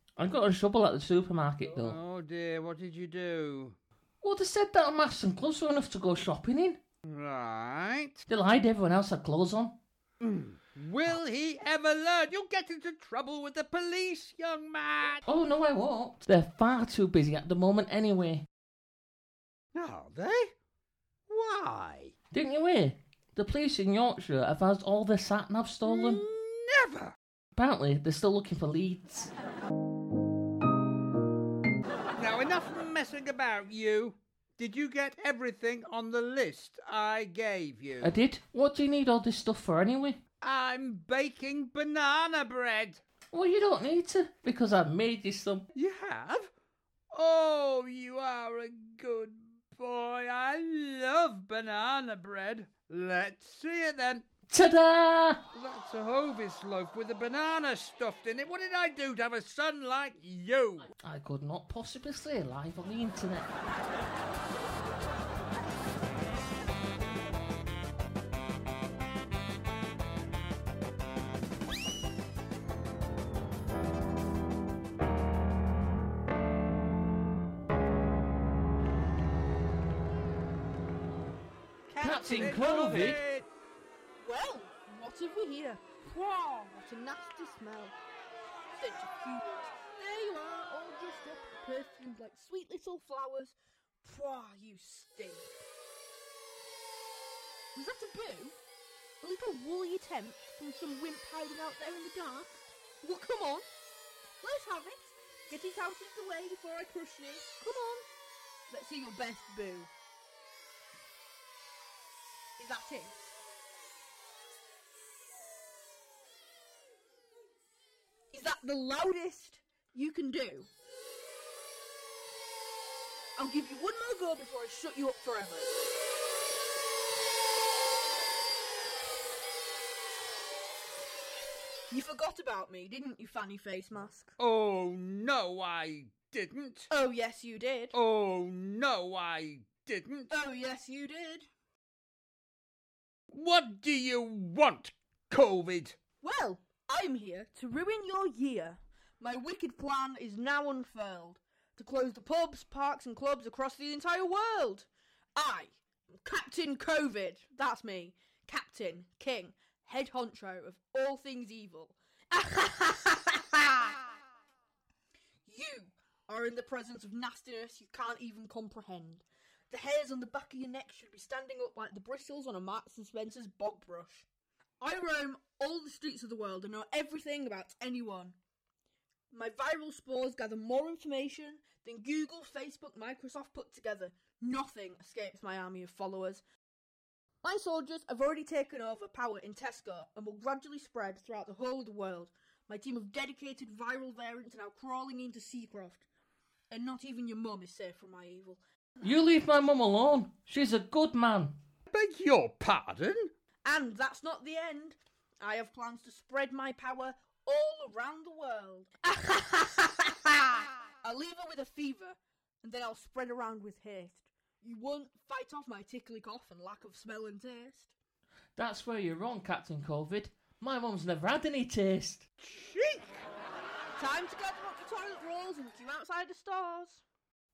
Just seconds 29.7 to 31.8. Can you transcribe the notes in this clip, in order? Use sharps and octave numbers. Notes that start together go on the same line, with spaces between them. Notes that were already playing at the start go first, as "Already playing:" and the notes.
Already playing: D#3 G#3 C4 D#4
G#2 D#3 C4 D#4
C3 G#3 D#4 D#6
A#2 A#3 D#4
C3 G#3 C7